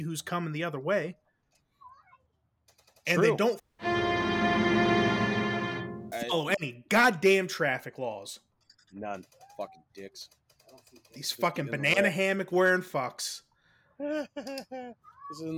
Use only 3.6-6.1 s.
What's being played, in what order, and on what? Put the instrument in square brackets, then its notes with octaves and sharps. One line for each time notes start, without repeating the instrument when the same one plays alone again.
[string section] A#1 F#2 A2 C3 G#3 F4